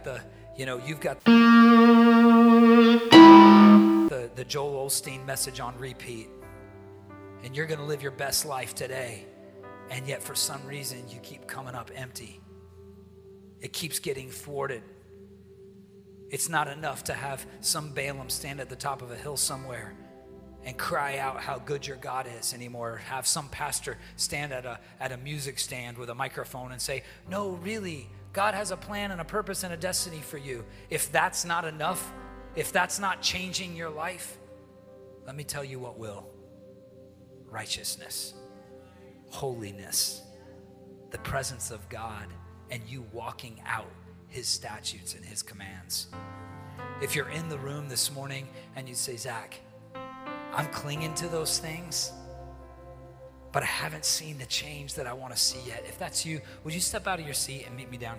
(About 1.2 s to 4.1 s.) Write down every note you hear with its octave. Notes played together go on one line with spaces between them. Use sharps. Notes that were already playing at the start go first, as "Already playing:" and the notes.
A#3
G#3 E4 G5 A#5 B5